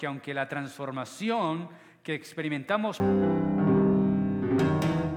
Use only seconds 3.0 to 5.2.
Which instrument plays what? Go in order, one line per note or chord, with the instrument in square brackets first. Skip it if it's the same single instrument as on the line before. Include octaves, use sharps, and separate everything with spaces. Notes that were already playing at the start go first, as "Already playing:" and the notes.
Already playing: [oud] G2 [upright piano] C4
[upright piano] E3
D#3
C3
B2
C3
[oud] F#2 [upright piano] D#3
[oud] E2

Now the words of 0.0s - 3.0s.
que aunque la transformación que experimentamos